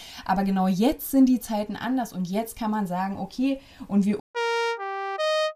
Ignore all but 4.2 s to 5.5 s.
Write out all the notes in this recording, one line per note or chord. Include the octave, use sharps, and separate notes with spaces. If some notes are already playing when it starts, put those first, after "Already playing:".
A#4
G4
D#5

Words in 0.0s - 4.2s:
Aber genau jetzt sind die Zeiten anders und jetzt kann man sagen, okay, und wir